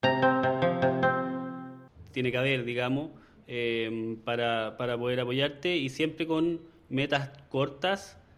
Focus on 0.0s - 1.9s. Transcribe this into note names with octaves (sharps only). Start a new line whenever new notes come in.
C3 A#5
C4
C3
F3
C3
C4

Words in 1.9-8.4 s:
tiene que haber, digamos, eh, para, para, poder apoyarte y siempre con metas cortas,